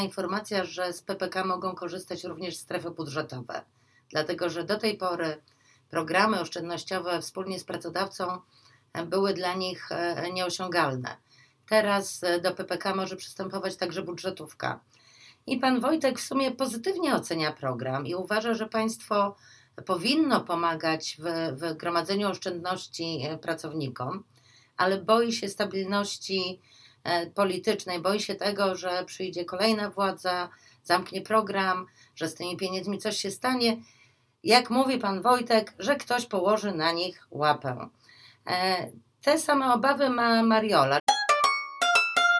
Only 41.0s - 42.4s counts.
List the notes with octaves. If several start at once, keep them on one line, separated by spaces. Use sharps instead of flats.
G#5
D5
C#6
F5
E6
F5